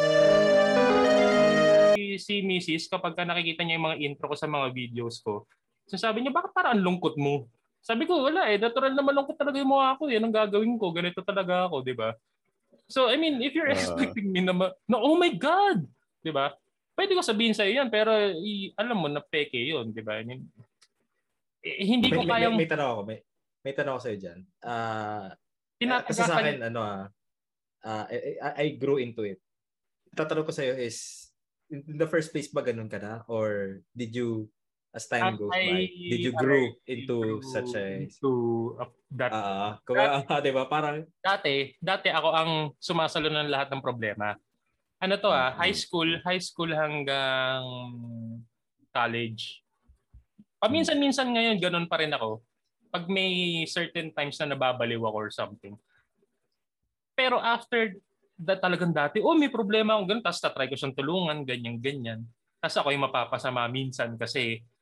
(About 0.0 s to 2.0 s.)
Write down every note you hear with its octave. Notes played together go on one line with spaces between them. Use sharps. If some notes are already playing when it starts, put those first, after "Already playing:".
Already playing: D#3 D5
G#3
C4
B3 B4
G#4
G#3 D#5
F5
D#3 D#5
G#3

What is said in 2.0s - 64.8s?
si Mrs. kapag ka nakikita niya yung mga intro ko sa mga videos ko, sasabi niya, bakit parang lungkot mo? Sabi ko, wala eh. Natural naman lungkot talaga yung mukha ko. Yan ang gagawin ko. Ganito talaga ako, di ba? So, I mean, if you're uh, expecting me na, ma- na, oh my God! Di ba? Pwede ko sabihin sa yan, pero i- alam mo na peke yun, di ba? I mean, eh, hindi ko may, kayang... May, may, tanong ako, may, may tanong ako sa'yo dyan. Uh, Tinataga kasi sa akin, ano ah, uh, I, I grew into it. Tatanong ko sa'yo is, in the first place ba ganun ka na? Or did you, as time goes by, did you grow into such a... Into uh, that... Uh, kung, uh, di ba? Parang... Dati, dati ako ang sumasalo ng lahat ng problema. Ano to ah, high school, high school hanggang college. Paminsan-minsan ngayon, ganun pa rin ako pag may certain times na nababaliw ako or something. Pero after that talagang dati, oh may problema ako ganun, tapos tatry ko siyang tulungan, ganyan-ganyan. Tapos ako yung mapapasama minsan kasi